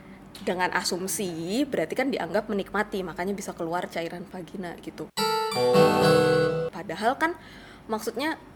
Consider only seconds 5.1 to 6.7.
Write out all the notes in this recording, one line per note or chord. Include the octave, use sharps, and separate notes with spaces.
A4 A#4 B5
B2 D6
G2 D#3 A3 B3
C2 D#3 B3 E4 F#5